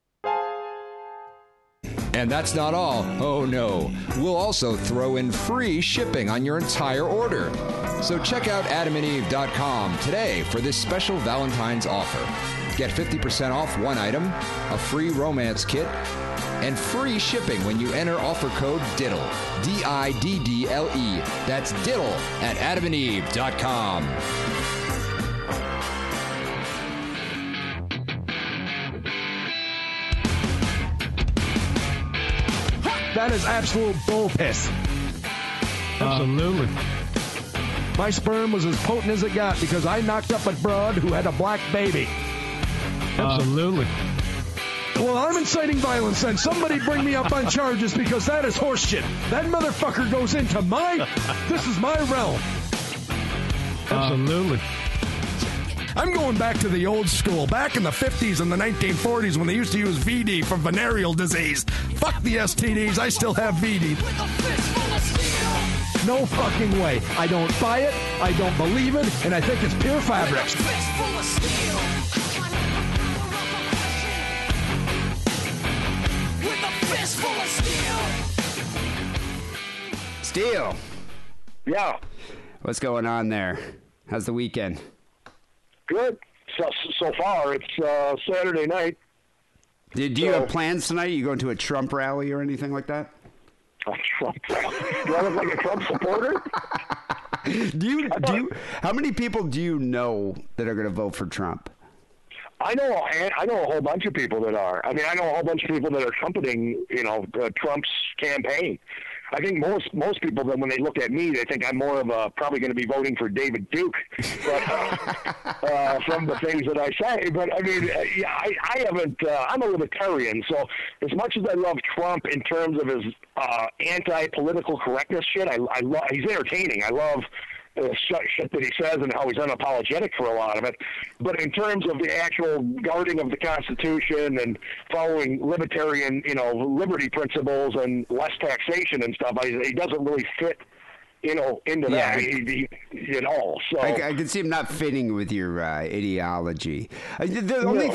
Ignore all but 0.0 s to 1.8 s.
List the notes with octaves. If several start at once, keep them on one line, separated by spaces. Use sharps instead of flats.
G#4 C5 F5 G#5 A5